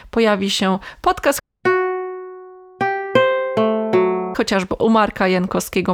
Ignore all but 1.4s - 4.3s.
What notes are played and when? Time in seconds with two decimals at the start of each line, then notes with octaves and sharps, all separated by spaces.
1.65 F#4
2.81 G4
3.15 C5
3.57 A3
3.93 F#3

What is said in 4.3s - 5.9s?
chociażby u Marka Jankowskiego,